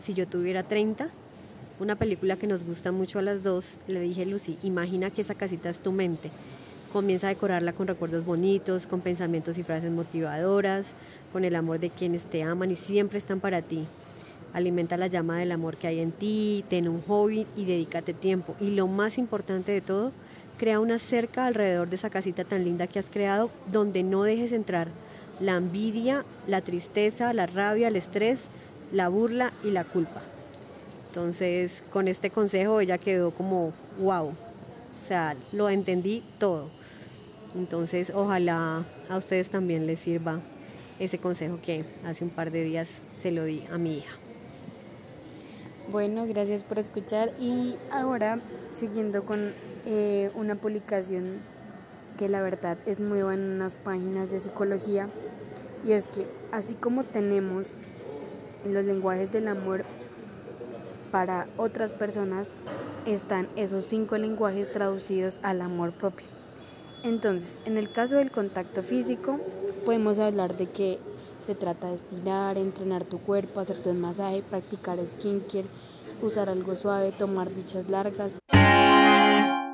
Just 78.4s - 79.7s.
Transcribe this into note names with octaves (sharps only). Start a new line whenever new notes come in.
G2 G#3 C#4 F4 G5 A5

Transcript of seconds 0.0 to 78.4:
Si yo tuviera 30? Una película que nos gusta mucho a las dos. Le dije, Lucy, imagina que esa casita es tu mente. Comienza a decorarla con recuerdos bonitos, con pensamientos y frases motivadoras, con el amor de quienes te aman y siempre están para ti alimenta la llama del amor que hay en ti, ten un hobby y dedícate tiempo. Y lo más importante de todo, crea una cerca alrededor de esa casita tan linda que has creado donde no dejes entrar la envidia, la tristeza, la rabia, el estrés, la burla y la culpa. Entonces, con este consejo ella quedó como, wow, o sea, lo entendí todo. Entonces, ojalá a ustedes también les sirva ese consejo que hace un par de días se lo di a mi hija. Bueno, gracias por escuchar y ahora siguiendo con eh, una publicación que la verdad es nueva en unas páginas de psicología y es que así como tenemos los lenguajes del amor para otras personas, están esos cinco lenguajes traducidos al amor propio. Entonces, en el caso del contacto físico, podemos hablar de que se trata de estirar, entrenar tu cuerpo, hacerte un masaje, practicar skincare, usar algo suave, tomar duchas largas,